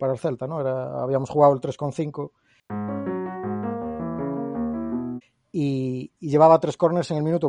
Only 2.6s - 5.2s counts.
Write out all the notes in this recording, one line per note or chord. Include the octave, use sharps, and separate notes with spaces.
G#2
C#4
F#3
F#4
G#2
A#3
D#2
E3
C#3
A#3
D#2
E4
B2